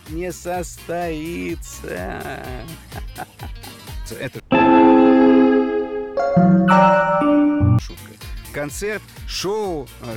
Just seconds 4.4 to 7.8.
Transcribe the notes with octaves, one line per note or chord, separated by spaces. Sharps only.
C4 E4 G#4 A5
C#5 F5
E3 F#3
D5 G5 A#5 D6 E6 F#6
D4 D6
F#2 A#2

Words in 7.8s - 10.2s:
шутка. Концерт, шоу, э,